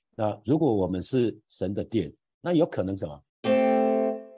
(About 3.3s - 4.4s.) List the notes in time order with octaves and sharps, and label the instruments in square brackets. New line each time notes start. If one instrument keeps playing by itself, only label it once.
[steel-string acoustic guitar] A3 C4 G4 A4